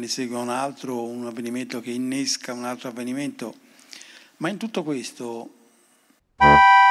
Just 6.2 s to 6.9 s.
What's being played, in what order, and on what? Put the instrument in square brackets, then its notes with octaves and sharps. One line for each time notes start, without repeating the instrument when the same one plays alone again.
[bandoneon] D2 G5 B5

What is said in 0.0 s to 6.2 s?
ne segue un altro, un avvenimento che innesca un altro avvenimento, ma in tutto questo